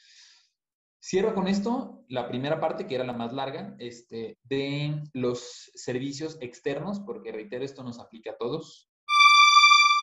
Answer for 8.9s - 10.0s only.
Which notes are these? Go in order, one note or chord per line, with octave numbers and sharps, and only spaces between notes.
D6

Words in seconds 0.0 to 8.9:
Cierro con esto la primera parte, que era la más larga, este, de los servicios externos, porque reitero, esto nos aplica a todos.